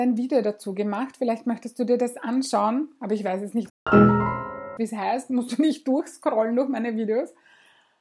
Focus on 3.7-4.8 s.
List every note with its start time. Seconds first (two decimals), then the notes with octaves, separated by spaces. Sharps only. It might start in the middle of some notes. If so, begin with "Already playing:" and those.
3.87 F6
3.92 E2 B2 G#3 E6
4.09 A#5
4.20 C6
4.26 B5